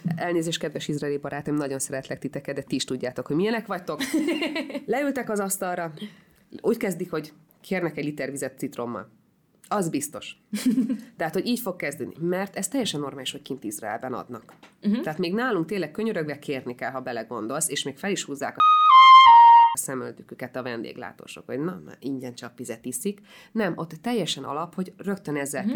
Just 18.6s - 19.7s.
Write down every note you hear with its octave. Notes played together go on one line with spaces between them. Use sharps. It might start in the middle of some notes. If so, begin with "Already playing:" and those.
Already playing: D#6
C6
A#5